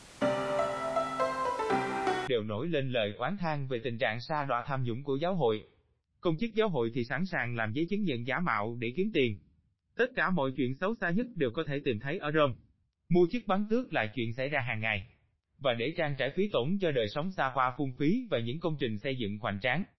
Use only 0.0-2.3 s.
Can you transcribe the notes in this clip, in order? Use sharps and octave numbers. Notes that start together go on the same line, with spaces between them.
D2 C3 G3 D5
E5
E5
C5
B4
A4
C2 C3 G3 G4
F#4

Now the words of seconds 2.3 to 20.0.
đều nổi lên lời oán than về tình trạng xa đọa tham nhũng của giáo hội. Công chức giáo hội thì sẵn sàng làm giấy chứng nhận giả mạo để kiếm tiền. Tất cả mọi chuyện xấu xa nhất đều có thể tìm thấy ở Rome. Mua chiếc bán tước là chuyện xảy ra hàng ngày. Và để trang trải phí tổn cho đời sống xa hoa phung phí và những công trình xây dựng hoành tráng,